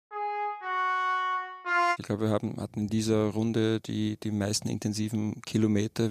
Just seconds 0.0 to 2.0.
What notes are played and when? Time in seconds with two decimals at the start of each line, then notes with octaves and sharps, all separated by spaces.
0.12 G#4
0.64 F#4
1.66 F4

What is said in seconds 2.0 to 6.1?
Ich glaube, wir haben, hatten in dieser Runde die, die meisten intensiven Kilometer.